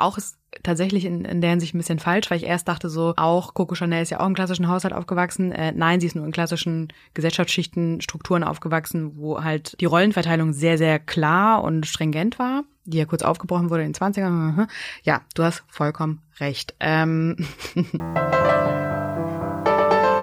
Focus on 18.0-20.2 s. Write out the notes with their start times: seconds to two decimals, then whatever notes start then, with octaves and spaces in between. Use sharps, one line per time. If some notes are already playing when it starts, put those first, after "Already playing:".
Already playing: E2
18.16 D3 C5 E5
18.32 C5 E5
18.41 G2 D5
18.49 C5 E5
18.66 D3
18.91 G2
19.16 E3
19.41 G2
19.66 G3 A4 D5
19.78 A4 D5
19.91 G3 A4
20.03 C5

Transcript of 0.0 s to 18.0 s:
auch ist tatsächlich in, in der Hinsicht ein bisschen falsch, weil ich erst dachte so, auch Coco Chanel ist ja auch im klassischen Haushalt aufgewachsen. Äh, nein, sie ist nur in klassischen Gesellschaftsschichten, Strukturen aufgewachsen, wo halt die Rollenverteilung sehr, sehr klar und stringent war die ja kurz aufgebrochen wurde in den 20ern. Ja, du hast vollkommen recht. Ähm.